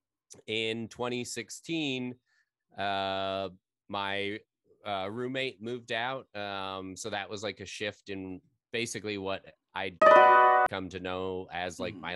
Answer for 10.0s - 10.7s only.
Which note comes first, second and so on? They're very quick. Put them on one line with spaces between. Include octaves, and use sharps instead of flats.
D#5 D5 B4 F#4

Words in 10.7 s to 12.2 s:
come to know as like Mhm. my